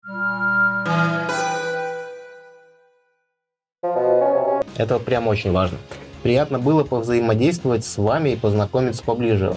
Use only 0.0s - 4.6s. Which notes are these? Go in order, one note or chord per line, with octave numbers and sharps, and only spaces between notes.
A#2 G3 F6
E3
B4 G5
F3
B2
C#4
C3
C#4